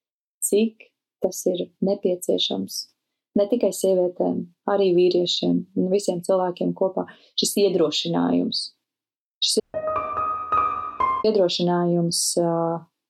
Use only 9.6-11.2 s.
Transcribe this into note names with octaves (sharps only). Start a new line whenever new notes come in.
D#5
D#6
D6
D#6
D#6
D6
C6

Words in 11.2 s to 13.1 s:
iedrošinājums uh,